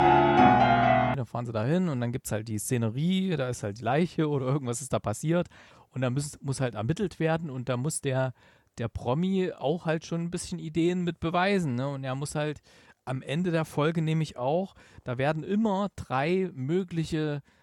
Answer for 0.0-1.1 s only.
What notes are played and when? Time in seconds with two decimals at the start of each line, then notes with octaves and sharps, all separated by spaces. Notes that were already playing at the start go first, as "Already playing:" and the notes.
Already playing: D2 C#3 F3 F#5 G#5 A5
0.37 B1 B2 G#3 F#5 G#5
0.60 F5 G5
0.82 E5 F#5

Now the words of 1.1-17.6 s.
dann fahren sie da hin und dann gibt es halt die Szenerie, da ist halt die Leiche oder irgendwas ist da passiert und da muss, muss halt ermittelt werden und da muss der, der Promi auch halt schon ein bisschen Ideen mit beweisen. Ne? Und er muss halt am Ende der Folge nämlich auch, da werden immer drei mögliche